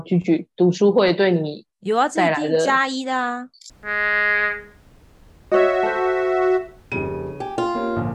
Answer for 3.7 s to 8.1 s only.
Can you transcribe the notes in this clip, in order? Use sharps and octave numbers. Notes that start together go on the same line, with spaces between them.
G#3
F#4 C#5 D#5 E5
A4 C5
F1 C#3 G3 D#7
G4 G#5
F4
A#3 C#4 G4
A#1 A#2 D3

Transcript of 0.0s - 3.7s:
句句读书会对你有啊，这一定加一的啊。